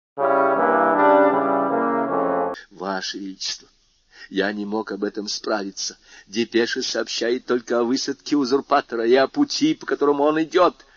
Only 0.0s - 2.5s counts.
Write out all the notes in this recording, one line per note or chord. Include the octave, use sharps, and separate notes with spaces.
C#3 G3 C#4 E4
G2 E3 A#3
C#3 G3 D4
C#3 E3 G3
C#3 E3 A#3 E4
F2 C#3 E3 A3 C#4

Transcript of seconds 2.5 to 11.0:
Ваше Величество, я не мог об этом справиться. Депеша сообщает только о высадке узурпатора и о пути, по которому он идет.—